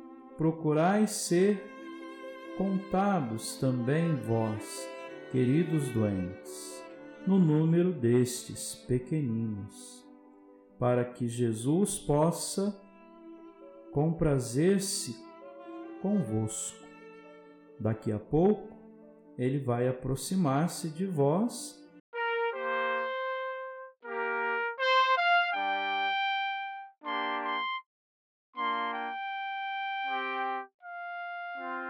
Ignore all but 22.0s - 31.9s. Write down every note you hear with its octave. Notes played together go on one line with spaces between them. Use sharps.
A#4
A#3 G4 C5
A#3 G4 A#4
C5
F5
G3 D4 G4 G5
A#3 D4 G4 C6
C6
A#3 D4 F4 C6
G5
C4 G4
F5
C4 F4